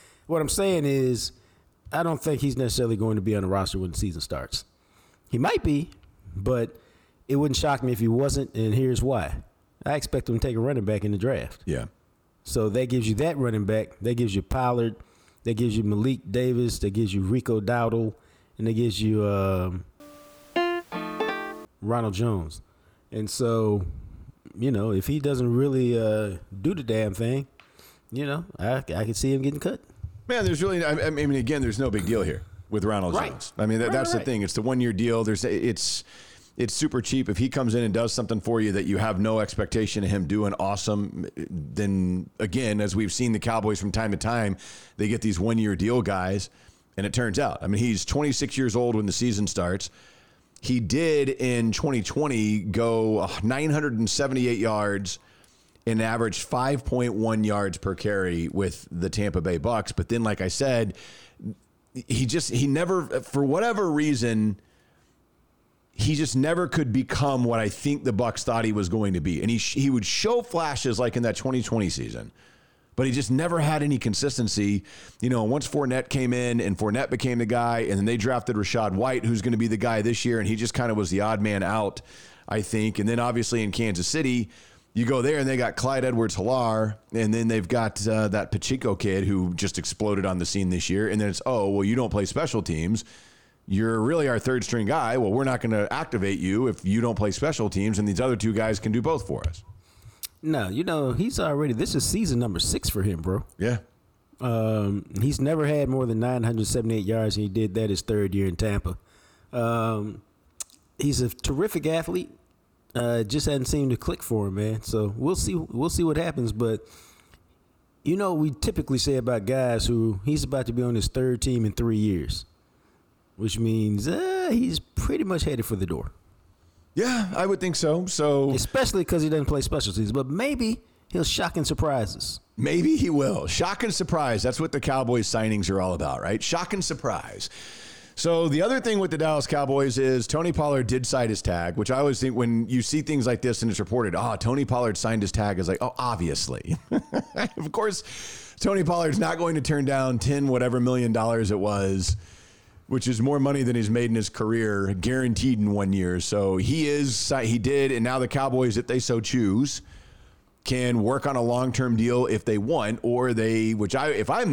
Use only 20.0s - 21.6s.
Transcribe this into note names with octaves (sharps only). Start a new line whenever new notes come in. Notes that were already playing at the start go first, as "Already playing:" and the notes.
Already playing: D4
F4
F3 A3 D#4
A4
G4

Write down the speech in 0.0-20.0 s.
What I'm saying is, I don't think he's necessarily going to be on the roster when the season starts. He might be, but it wouldn't shock me if he wasn't. And here's why: I expect him to take a running back in the draft. Yeah. So that gives you that running back. That gives you Pollard. That gives you Malik Davis. That gives you Rico Dowdle, and that gives you um,